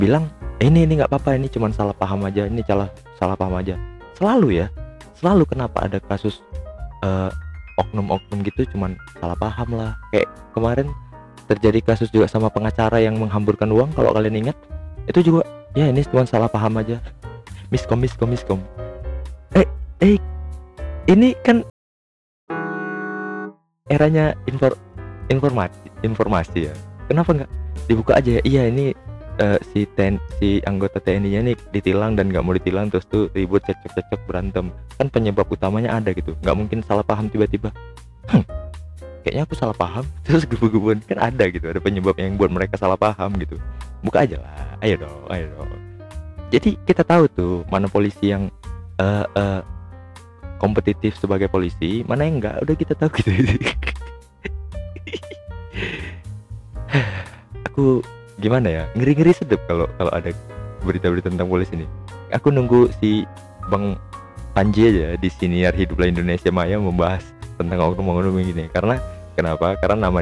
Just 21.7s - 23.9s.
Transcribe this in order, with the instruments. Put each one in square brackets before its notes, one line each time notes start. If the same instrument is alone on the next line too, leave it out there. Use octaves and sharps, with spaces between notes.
[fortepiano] E3 [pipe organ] G3 D#4 G#4 [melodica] F#4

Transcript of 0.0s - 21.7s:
bilang eh, ini ini nggak apa-apa ini cuman salah paham aja ini salah salah paham aja. Selalu ya selalu kenapa ada kasus eh, oknum-oknum gitu cuman salah paham lah. Kayak kemarin terjadi kasus juga sama pengacara yang menghamburkan uang kalau kalian ingat. Itu juga ya ini cuma salah paham aja. Miskom miskom miskom. Eh eh ini kan